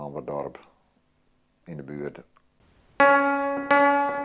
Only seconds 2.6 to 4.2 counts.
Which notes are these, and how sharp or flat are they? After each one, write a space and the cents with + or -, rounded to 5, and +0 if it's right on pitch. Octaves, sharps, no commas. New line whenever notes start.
C#4 +15
C#4 +40